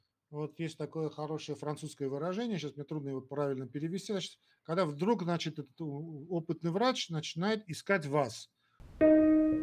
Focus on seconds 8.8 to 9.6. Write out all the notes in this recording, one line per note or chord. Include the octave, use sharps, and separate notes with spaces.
D#4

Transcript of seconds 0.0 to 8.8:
вот есть такое хорошее французское выражение, сейчас мне трудно его правильно перевести, значит, когда вдруг, значит, этот опытный врач начинает искать вас–